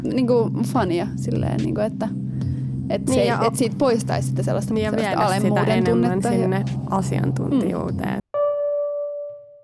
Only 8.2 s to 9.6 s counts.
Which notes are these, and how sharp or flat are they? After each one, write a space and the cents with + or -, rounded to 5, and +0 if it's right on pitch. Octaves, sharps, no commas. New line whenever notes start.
D5 -20